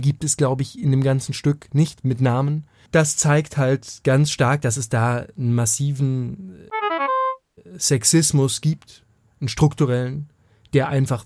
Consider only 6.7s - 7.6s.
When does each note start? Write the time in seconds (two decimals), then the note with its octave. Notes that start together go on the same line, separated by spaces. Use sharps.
6.73 A4
6.81 G#4
6.90 E4
6.99 C#4
7.08 C5